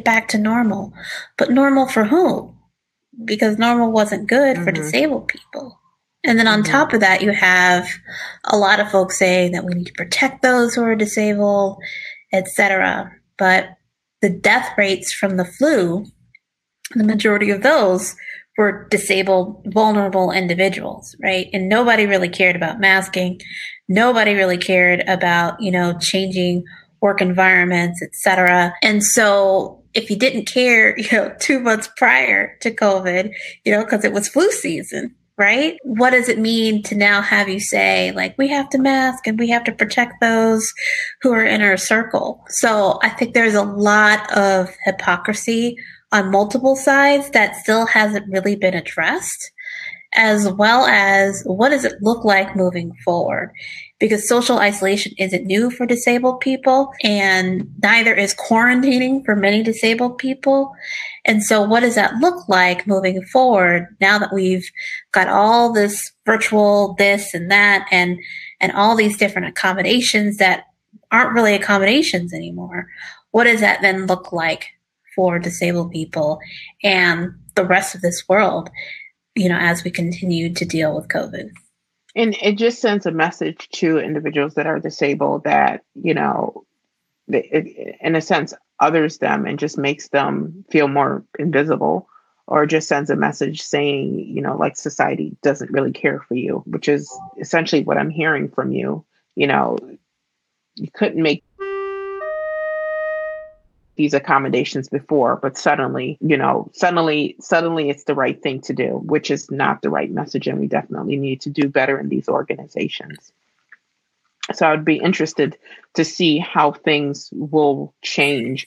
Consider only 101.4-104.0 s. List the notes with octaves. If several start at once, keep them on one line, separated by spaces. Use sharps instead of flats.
G4
D#5